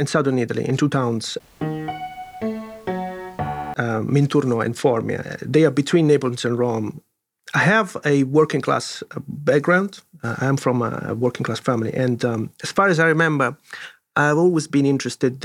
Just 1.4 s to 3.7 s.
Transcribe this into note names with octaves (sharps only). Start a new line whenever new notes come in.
D#3
F#5
A3
F#3
D2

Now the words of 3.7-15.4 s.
uh, Minturno and Formia. They are between Naples and Rome. I have a working class uh, background. Uh, I'm from a working class family, and um, as far as I remember, I've always been interested